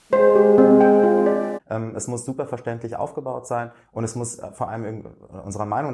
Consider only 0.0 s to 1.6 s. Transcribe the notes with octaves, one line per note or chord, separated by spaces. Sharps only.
G#3 C5
G4
C4
G5
F4
D5